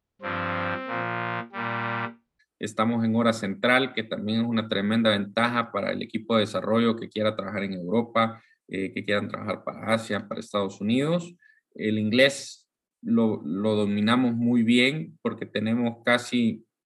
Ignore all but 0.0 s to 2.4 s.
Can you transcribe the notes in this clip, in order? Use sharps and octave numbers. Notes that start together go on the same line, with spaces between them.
G2 F3 C4
A#2 F3
A#2 G3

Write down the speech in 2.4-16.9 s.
Estamos en hora central, que también es una tremenda ventaja para el equipo de desarrollo que quiera trabajar en Europa, eh, que quieran trabajar para Asia, para Estados Unidos. El inglés lo, dominamos muy bien porque tenemos casi